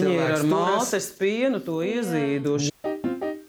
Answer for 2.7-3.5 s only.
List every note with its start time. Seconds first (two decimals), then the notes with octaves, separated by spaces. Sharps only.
2.84 D#4 G4
3.04 C4 F4
3.21 D#4 G4